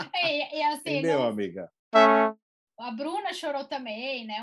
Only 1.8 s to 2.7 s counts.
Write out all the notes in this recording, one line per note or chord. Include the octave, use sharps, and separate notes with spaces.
A3 C#4 E5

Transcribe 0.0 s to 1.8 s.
E, e assim, Entendeu, não- amiga?